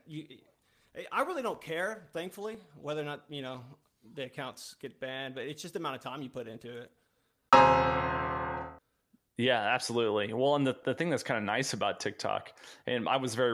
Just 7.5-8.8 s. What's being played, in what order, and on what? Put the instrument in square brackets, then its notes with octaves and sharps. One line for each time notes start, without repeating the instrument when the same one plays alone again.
[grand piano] D#1 C3 C5 G#5 A#5 E6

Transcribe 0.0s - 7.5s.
You, I really don't care, thankfully, whether or not you know the accounts get banned, but it's just the amount of time you put into it.